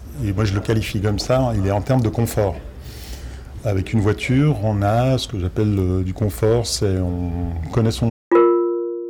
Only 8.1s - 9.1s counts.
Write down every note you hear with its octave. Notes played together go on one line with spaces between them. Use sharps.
F4 A#4